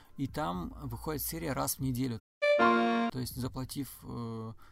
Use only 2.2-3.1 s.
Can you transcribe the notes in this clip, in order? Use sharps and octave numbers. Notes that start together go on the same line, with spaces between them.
D5
A#3 F4 C6 C#6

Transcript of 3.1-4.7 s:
То есть, заплатив э,